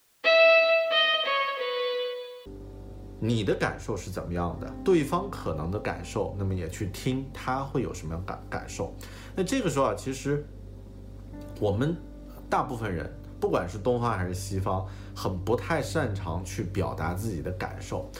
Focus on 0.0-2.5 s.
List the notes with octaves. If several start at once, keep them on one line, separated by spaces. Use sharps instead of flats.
E5
D#5
C#5
B4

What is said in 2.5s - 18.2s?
你的感受是怎么样的，对方可能的感受，那么也去听他会有什么样感感受。那这个时候啊，其实我们大部分人。不管是东方还是西方，很不太擅长去表达自己的感受。